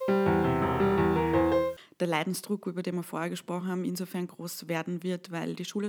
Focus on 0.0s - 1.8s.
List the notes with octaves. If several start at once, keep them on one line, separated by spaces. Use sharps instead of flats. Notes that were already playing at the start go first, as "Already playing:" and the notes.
Already playing: C5
G3
E2
C3
E1
G3
E2
E3 A#4
E2 C5
C5